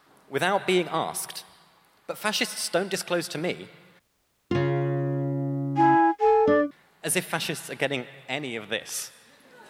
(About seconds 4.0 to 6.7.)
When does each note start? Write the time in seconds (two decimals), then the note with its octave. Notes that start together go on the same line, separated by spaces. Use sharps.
4.51 C#3 F4
5.77 E4 G#5
6.20 A4 G#5
6.47 D4 D5